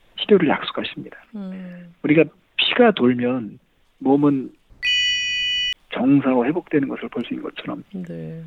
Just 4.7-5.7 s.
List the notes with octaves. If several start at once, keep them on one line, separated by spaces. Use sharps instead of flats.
B6 D#7 F#7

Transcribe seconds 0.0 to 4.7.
치료를 약속하십니다. 음. 우리가 피가 돌면 몸은